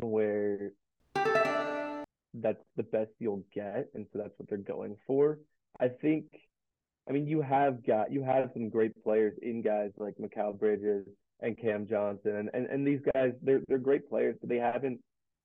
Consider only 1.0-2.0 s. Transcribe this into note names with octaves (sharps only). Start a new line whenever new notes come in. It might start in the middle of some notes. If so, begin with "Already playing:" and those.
G4
A4
E5
D4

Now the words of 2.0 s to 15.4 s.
that's the best you'll get, and so that's what they're going for. I think I mean, you have got you have some great players in guys like Mikal Bridges and Cam Johnson, and, and, and these guys they're they're great players, but they haven't